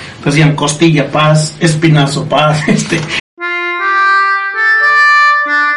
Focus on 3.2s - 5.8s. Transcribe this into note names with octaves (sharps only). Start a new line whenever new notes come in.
F4
G4
A4
D5
D4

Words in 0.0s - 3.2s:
decían Costilla Paz, Espinazo Paz, este,